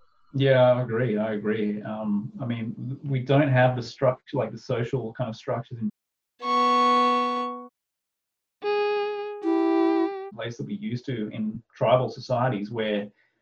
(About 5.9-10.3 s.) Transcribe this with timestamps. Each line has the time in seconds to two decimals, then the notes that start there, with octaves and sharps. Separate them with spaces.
6.44 B3 C#6
8.63 G#4
9.44 E4 G4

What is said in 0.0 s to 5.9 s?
Yeah, I agree. I agree. Um, I mean, we don't have the structure, like the social kind of structures in